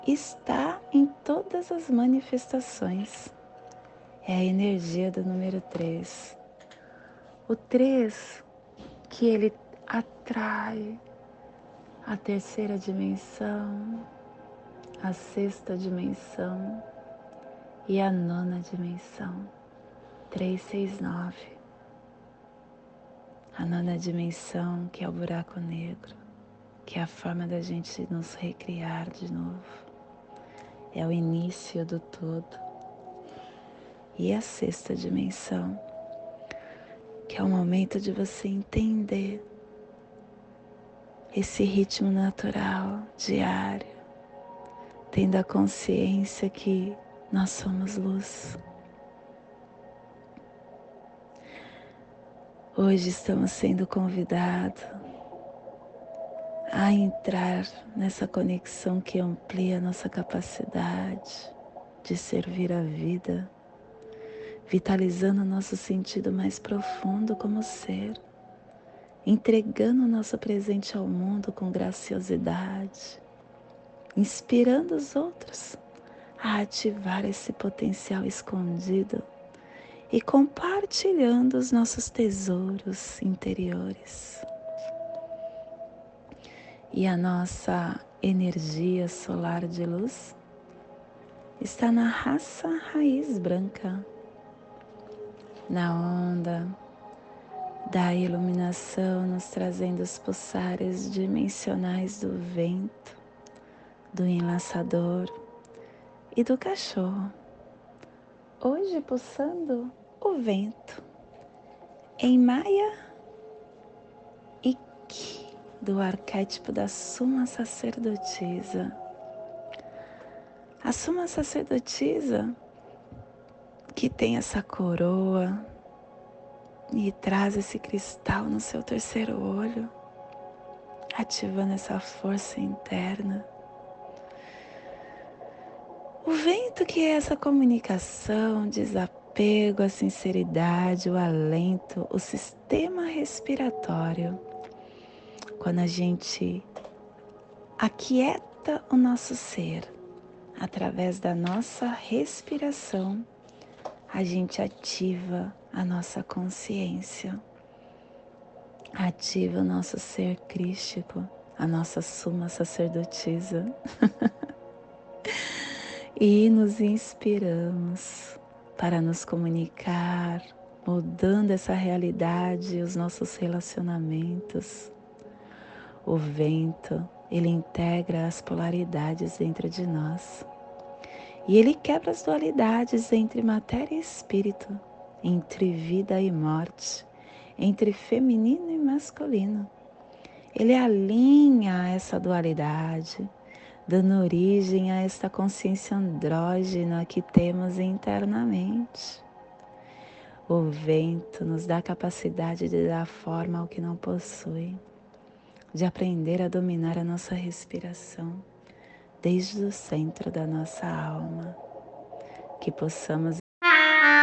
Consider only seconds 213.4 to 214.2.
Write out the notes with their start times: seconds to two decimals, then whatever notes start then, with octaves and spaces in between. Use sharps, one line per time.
213.63 F4
213.71 D#4
214.02 D4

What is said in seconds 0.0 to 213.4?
está em todas as manifestações. É a energia do número 3. O 3 que ele atrai a terceira dimensão, a sexta dimensão e a nona dimensão. 369. A nona dimensão, que é o buraco negro, que é a forma da gente nos recriar de novo. É o início do todo. E a sexta dimensão, que é o momento de você entender esse ritmo natural, diário, tendo a consciência que nós somos luz. Hoje estamos sendo convidados a entrar nessa conexão que amplia nossa capacidade de servir a vida vitalizando nosso sentido mais profundo como ser, entregando nosso presente ao mundo com graciosidade, inspirando os outros a ativar esse potencial escondido e compartilhando os nossos tesouros interiores. E a nossa energia solar de luz está na raça raiz branca na onda da iluminação, nos trazendo os pulsares dimensionais do vento, do enlaçador e do cachorro. Hoje pulsando o vento em Maia Ikki, do arquétipo da Suma Sacerdotisa. A Suma Sacerdotisa que tem essa coroa e traz esse cristal no seu terceiro olho, ativando essa força interna. O vento que é essa comunicação, desapego, a sinceridade, o alento, o sistema respiratório. Quando a gente aquieta o nosso ser através da nossa respiração, a gente ativa a nossa consciência, ativa o nosso ser crístico, a nossa suma sacerdotisa. e nos inspiramos para nos comunicar, mudando essa realidade, os nossos relacionamentos. O vento, ele integra as polaridades dentro de nós. E ele quebra as dualidades entre matéria e espírito, entre vida e morte, entre feminino e masculino. Ele alinha essa dualidade, dando origem a esta consciência andrógena que temos internamente. O vento nos dá a capacidade de dar forma ao que não possui, de aprender a dominar a nossa respiração desde o centro da nossa alma. Que possamos